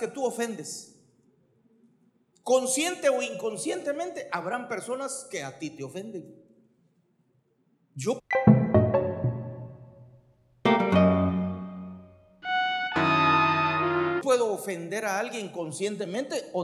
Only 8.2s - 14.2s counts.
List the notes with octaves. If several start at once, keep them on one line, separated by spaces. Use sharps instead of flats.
C5 G5 B6
C3 E3 G#3 A3
G2 A#2 A3 F#4 D#5
C#5 A5
B2
A3 A#3 G4
G3
F#2 D#5
F#5
F#2 D#3 E4 A5 D#6
F4